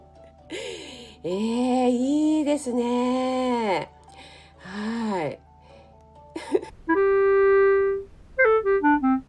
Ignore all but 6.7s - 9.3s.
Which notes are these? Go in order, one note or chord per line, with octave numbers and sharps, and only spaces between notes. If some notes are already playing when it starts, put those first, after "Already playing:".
E4
G4
C5
A4
G4
D4
C4